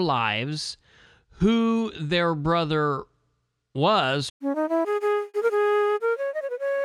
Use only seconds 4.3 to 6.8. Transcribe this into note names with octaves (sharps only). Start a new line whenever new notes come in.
C#4
D#4
E4
G#4
G#4
G#4
A#4
G#4
A#4
C#5
D#5
C#5
B4
C#5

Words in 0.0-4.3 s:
lives who their brother was,